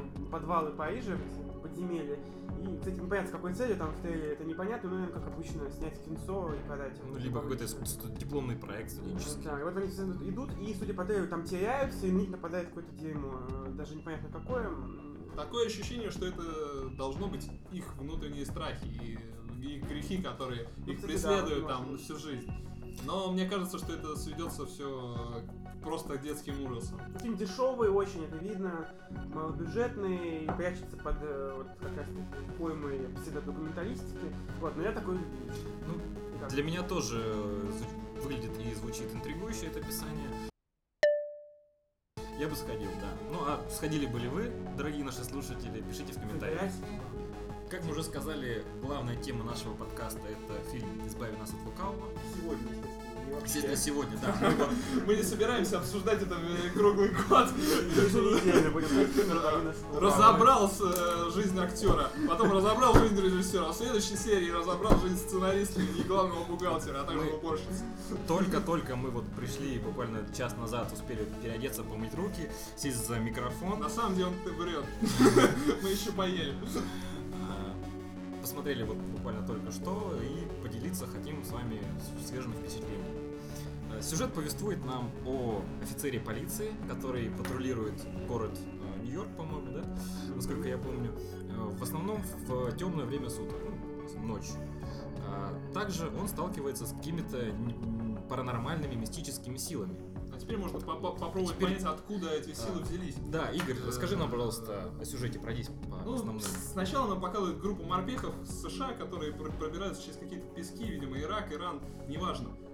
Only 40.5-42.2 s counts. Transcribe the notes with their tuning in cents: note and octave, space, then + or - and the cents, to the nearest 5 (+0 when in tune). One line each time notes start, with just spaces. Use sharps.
D5 +10